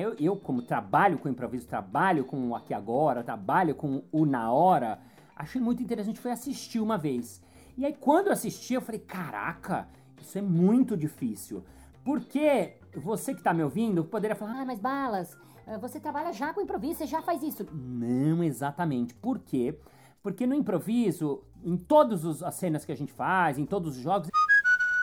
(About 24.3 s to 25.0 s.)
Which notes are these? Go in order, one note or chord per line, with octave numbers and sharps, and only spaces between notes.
D#6
G#6
F#6
F#6